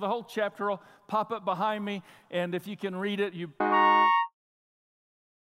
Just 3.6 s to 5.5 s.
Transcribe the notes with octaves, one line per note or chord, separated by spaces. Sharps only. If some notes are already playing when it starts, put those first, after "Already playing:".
Already playing: G#3 D#4 F#4
A#5 C#6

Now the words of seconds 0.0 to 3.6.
The whole chapter will pop up behind me, and if you can read it, you